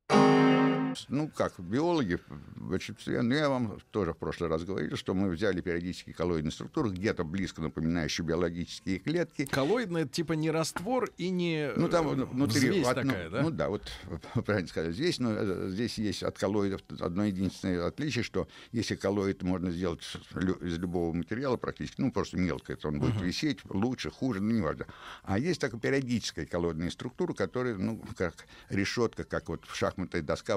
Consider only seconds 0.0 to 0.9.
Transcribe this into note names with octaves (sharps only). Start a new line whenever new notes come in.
D3 D#3 F#3 G#3 C4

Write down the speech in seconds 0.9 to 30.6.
Ну, как, биологи, ну, я вам тоже в прошлый раз говорил, что мы взяли периодические коллоидные структуры, где-то близко напоминающие биологические клетки. Коллоидные— это типа не раствор и не ну, там внутри, взвесь от, такая, ну, да? Ну, да, вот правильно сказать, здесь, но э, здесь есть от коллоидов одно единственное отличие, что если коллоид можно сделать из любого материала практически, ну, просто мелко, это он будет uh-huh. висеть лучше, хуже, ну, неважно. А есть такая периодическая коллоидная структура, которая, ну, как решетка, как вот в шахматной доска